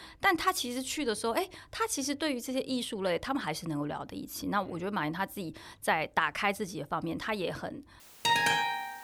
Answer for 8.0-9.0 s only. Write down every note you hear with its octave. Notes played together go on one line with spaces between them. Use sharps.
A#5
G#5
G5